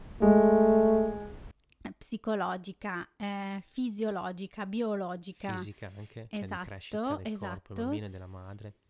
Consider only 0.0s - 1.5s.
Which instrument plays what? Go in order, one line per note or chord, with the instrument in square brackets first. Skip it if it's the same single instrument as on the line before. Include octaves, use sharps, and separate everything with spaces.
[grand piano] G#3 [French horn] A3